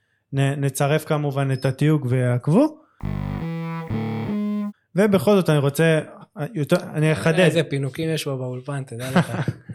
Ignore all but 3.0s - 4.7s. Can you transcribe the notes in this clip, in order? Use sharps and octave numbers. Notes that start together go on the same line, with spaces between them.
G1
E3
A2 D3 A3
G#3